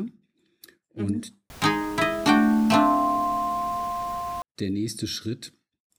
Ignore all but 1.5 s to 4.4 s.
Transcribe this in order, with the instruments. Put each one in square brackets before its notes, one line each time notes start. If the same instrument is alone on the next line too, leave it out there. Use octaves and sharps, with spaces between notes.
[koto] G#3 D#4 G#4
E4 D#5
[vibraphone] A3 [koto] D4 F#4 G5
[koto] A3 C4 D4 [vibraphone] F5 C6